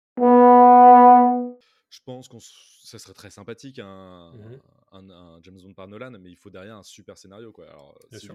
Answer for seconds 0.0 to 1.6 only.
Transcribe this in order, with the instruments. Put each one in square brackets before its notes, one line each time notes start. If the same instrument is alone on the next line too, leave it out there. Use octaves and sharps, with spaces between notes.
[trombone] B3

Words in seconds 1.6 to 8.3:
Je pense que ça serait très sympathique un, Mhm. un- un James Bond par Nolan, mais il faut derrière un super scénario. Quoi. Alors, Bien si sûr.